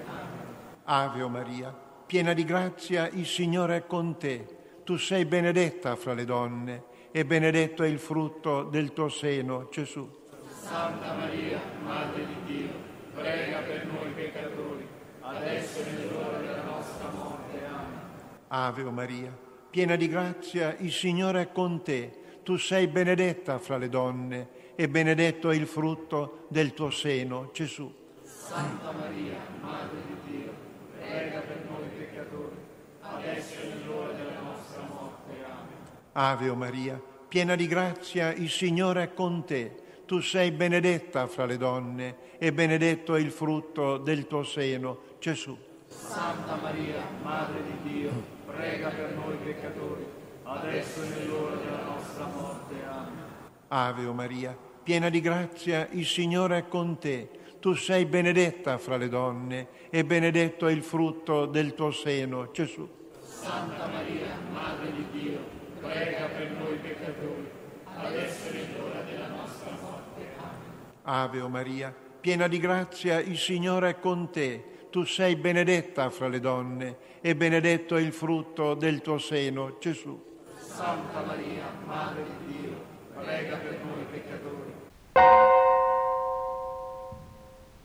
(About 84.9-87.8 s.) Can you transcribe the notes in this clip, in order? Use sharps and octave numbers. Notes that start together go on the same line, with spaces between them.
C5 F#5 A#5 C6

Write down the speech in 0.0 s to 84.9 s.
Amen. Ave Maria, piena di grazia, il Signore è con te. Tu sei benedetta fra le donne e benedetto è il frutto del tuo seno, Gesù. Santa Maria, Madre di Dio, prega per noi peccatori, adesso è l'ora della nostra morte. Amen. Ave Maria, piena di grazia, il Signore è con te. Tu sei benedetta fra le donne e benedetto è il frutto del tuo seno, Gesù. Santa Maria, Madre di Dio, prega per noi peccatori, adesso è l'ora della nostra morte. Amen. Ave Maria, piena di grazia, il Signore è con te. Tu sei benedetta fra le donne e benedetto è il frutto del tuo seno, Gesù. Santa Maria, Madre di Dio, prega per noi peccatori, adesso è l'ora della nostra morte. Amen. Ave Maria, piena di grazia, il Signore è con te. Tu sei benedetta fra le donne e benedetto è il frutto del tuo seno, Gesù. Santa Maria, Madre di Dio, prega per noi peccatori, adesso è l'ora della nostra morte. Amen. Ave Maria, piena di grazia, il Signore è con te. Tu sei benedetta fra le donne e benedetto è il frutto del tuo seno, Gesù. Santa Maria, Madre di Dio, prega per noi peccatori,